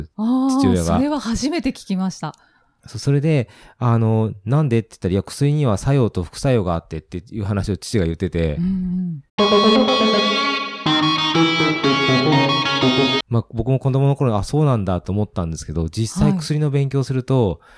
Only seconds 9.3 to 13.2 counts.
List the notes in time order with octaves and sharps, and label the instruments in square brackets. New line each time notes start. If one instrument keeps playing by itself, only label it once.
[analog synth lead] G#3 [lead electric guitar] C#4
[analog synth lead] G#3
A3
C4
[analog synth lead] C4 [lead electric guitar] C#4
[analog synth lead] A3
G#3
[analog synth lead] D#3 [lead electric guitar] C4
[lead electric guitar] C#4
D#4
[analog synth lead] E3 [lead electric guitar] E4
[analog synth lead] D#3
[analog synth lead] C#3 [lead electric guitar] C#4
[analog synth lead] C3
D#3
[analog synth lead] C#3 [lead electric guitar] D#4
[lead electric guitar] C#4
C#4
[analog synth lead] C3 [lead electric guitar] D#4
[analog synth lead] C#3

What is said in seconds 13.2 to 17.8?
まあ僕も子供の頃、あ、そうなんだと思ったんですけど、実際はい。薬の勉強すると、